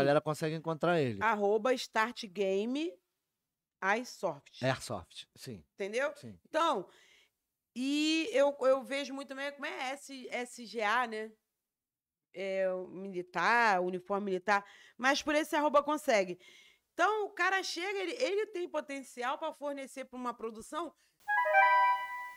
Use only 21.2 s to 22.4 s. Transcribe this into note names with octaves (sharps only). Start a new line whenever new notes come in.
G#5
B5
D#5
G5
B5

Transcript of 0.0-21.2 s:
A galera consegue encontrar ele. arroba Start Game iSoft. Airsoft. Sim, Entendeu? sim. Então, e eu, eu vejo muito também como é S, SGA, né? É, militar, uniforme militar, mas por esse arroba consegue. Então, o cara chega, ele, ele tem potencial para fornecer para uma produção